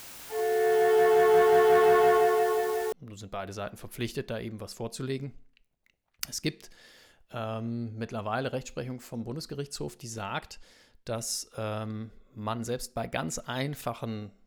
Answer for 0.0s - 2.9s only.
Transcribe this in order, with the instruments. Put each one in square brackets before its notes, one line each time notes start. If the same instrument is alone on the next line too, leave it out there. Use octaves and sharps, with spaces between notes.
[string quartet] F#4 A4 F5